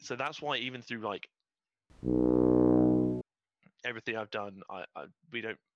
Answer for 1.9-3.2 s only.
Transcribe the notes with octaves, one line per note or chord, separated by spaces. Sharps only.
B1